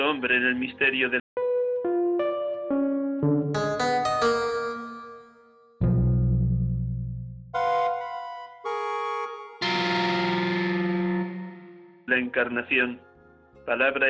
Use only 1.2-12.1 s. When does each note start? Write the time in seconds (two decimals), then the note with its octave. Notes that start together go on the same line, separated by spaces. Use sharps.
1.37 B4
1.85 F4
2.19 D5
2.71 C#4
3.23 D3
3.55 G#3
3.80 B3
4.05 D#5
4.22 A#3
5.81 B1 F3
7.54 B4 F5 F#5 C6
8.00 B5
8.65 G#4 A#4 C#6
9.62 F#3 F4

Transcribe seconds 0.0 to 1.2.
hombre en el misterio de